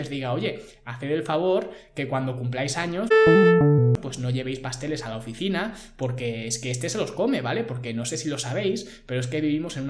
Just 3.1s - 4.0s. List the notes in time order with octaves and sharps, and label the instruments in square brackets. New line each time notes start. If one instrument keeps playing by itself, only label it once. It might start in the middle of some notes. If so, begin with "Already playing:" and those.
Already playing: [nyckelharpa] A4
[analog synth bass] E3
G3
F3
D3
B2